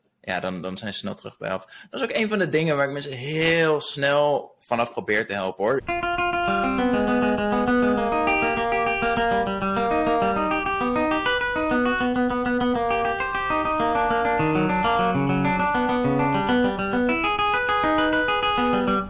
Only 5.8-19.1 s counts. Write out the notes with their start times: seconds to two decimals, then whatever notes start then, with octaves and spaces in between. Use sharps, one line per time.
5.88 F4
6.03 F4
6.18 F4
6.33 F4
6.48 G3
6.63 C4
6.78 B3
6.93 G#3
7.08 B3
7.22 G#3
7.38 G#3
7.52 B3
7.68 B3
7.82 G#3
7.97 A#3
8.12 D#4
8.27 G4
8.42 A#3
8.57 A#3
8.72 G4
8.86 G4
9.02 A#3
9.17 A#3
9.31 G3
9.47 G3
9.62 G3
9.77 A#3
9.91 D#4
10.07 A#3
10.22 G3
10.36 D#4
10.51 G4
10.66 G4
10.81 B3
10.96 D#4
11.11 G4
11.26 B4
11.41 B4
11.56 D#4
11.71 B3
11.85 F#4
12.01 B3
12.16 B3
12.30 B3
12.46 B3
12.61 B3
12.75 A#3
12.91 G4
13.05 G4
13.20 C5
13.35 G4
13.50 D#4
13.65 D#4
13.80 A#3
13.95 D4
14.10 A#3
14.25 D4
14.39 D#3
14.55 F#3
14.69 D4
14.84 A#3
14.99 F#3
15.15 C#3
15.29 F#3
15.45 D4
15.60 D4
15.75 B3
15.89 B3
16.04 C#3
16.19 D4
16.34 G3
16.49 B3
16.64 G3
16.79 G3
16.93 B3
17.09 E4
17.24 G#4
17.39 G#4
17.54 B4
17.69 G#4
17.84 D#4
17.98 B4
18.13 B4
18.28 G#4
18.43 G#4
18.58 B3
18.73 G3
18.88 G3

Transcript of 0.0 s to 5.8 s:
ja, dan, dan zijn ze snel terug bij af. Dat is ook een van de dingen waar ik mensen heel snel vanaf probeer te helpen hoor.